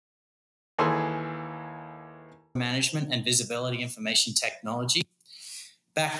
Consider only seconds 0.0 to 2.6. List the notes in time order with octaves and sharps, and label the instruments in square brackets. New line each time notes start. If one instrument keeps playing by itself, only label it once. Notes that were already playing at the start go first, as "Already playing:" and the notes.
[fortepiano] D#2 E3 G#4 A4 G#5 C6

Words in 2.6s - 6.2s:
management and visibility information technology. Back